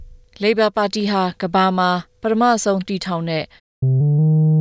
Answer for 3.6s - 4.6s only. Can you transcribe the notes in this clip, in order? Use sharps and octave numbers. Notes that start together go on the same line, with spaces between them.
C3
D3
D#3